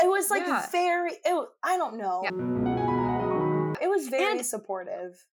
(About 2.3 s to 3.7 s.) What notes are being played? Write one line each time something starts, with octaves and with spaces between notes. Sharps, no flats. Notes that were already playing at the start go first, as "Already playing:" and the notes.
Already playing: F#3
B2
C#2
F#5
B2
G#5
E1 B5
A#5
G#3
F#5
F#3 D#5
C#6
D#3
B5
G#3